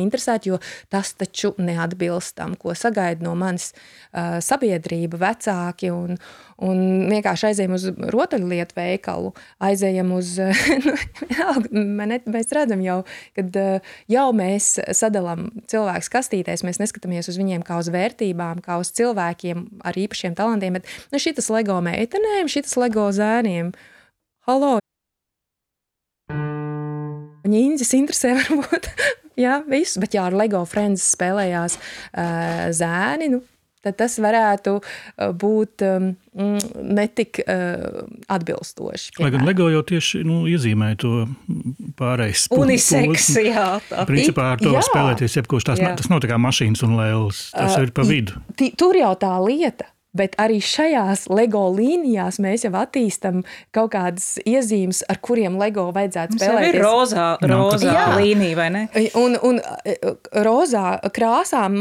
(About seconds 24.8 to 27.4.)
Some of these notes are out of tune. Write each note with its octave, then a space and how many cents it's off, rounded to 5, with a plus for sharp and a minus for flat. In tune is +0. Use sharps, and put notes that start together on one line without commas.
D3 +25